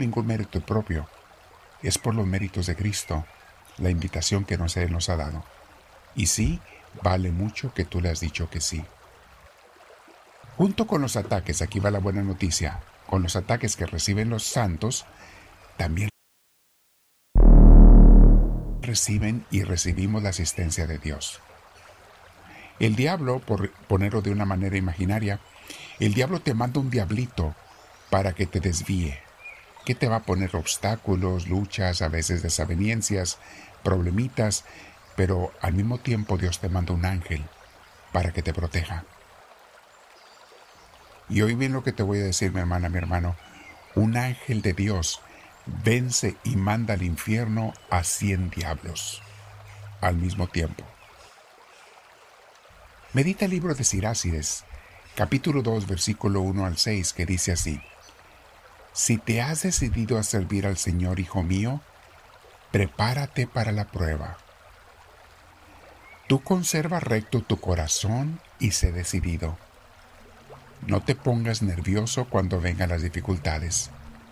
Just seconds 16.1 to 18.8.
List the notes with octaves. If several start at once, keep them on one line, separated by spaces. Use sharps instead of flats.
D#1